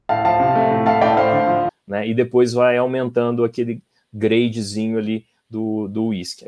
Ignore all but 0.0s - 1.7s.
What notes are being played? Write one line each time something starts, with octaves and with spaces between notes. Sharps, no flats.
A2 F5 A5
F3 F5 A5
C3
A3
A2
A3 F5 A5
A2 D5 G5
A3 C5 F5
D3
F3